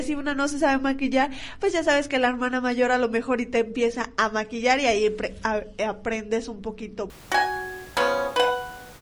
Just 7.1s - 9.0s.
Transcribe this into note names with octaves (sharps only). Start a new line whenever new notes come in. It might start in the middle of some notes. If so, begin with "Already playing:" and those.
F#4 G#5
C#3 F3 B3 C#4
B4 F#5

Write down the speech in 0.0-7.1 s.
si una no se sabe maquillar, pues ya sabes que la hermana mayor a lo mejor y te empieza a maquillar y ahí aprendes un poquito